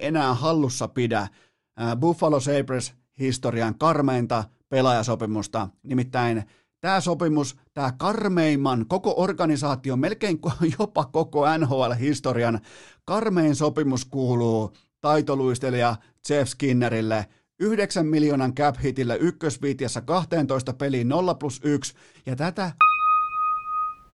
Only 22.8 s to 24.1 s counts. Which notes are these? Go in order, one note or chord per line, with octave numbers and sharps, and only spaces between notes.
D#6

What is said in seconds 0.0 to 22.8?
enää hallussa pidä äh, Buffalo Sabres historian karmeinta pelaajasopimusta, nimittäin tämä sopimus, tämä karmeimman koko organisaation, melkein jopa koko NHL-historian karmein sopimus kuuluu taitoluistelija Jeff Skinnerille 9 miljoonan cap hitillä ykkösviitiassa 12 peliin 0 plus 1, ja tätä